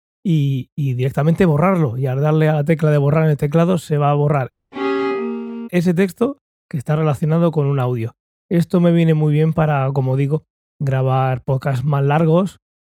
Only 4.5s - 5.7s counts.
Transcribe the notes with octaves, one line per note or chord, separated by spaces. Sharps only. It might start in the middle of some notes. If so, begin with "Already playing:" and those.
C#4 G4 G#4
A#3